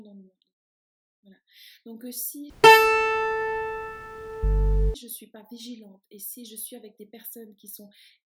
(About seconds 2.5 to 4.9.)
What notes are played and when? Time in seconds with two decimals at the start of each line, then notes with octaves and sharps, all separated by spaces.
2.64 A4
4.43 G1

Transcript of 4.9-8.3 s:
je ne suis pas vigilante et si je suis avec des personnes qui sont